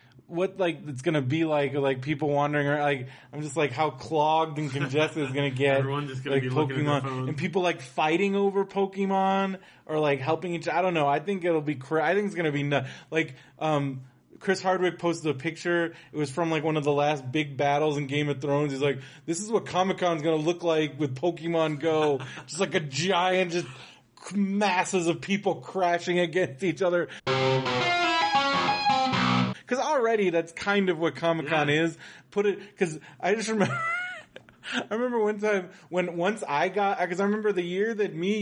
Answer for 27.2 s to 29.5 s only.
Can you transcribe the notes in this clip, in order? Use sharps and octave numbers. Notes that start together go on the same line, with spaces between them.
C3
B2
F4
E4
G#5
C#4
F2
G#5
C4
B1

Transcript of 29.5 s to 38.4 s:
Cause already that's kind of what Comic Con Yeah. is. Put it, cause I just remember, I remember one time when once I got, cause I remember the year that me,